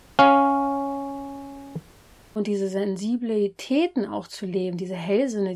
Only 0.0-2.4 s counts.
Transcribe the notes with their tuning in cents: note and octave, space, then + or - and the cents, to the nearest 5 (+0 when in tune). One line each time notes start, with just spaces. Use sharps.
C#4 +0 F5 +0